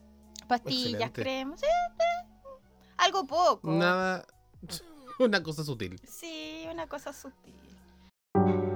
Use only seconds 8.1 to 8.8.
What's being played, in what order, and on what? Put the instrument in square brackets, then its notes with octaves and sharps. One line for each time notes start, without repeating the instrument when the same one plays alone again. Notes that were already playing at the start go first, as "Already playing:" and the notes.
[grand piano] G2 F#3 G4